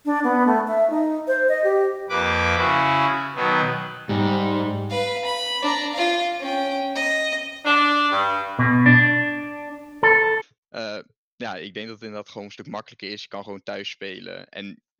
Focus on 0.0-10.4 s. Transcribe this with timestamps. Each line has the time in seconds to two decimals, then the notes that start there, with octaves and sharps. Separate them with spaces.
0.05 D4
0.24 B3
0.47 A3
0.68 E5
0.90 D#4
1.27 C5
1.48 D#5
1.64 G4
2.09 F2 A#3 B4 D6
2.57 C#3 E4 F#4
3.35 B2 D#3 F#3 B3
4.09 G#2 G3
4.90 B4 F5
5.25 B5
5.62 D4 A#5
5.93 F4 F5
6.40 C#4 G5
6.95 D#5
7.65 D4
8.11 G2
8.59 B2
8.86 D4
10.03 A4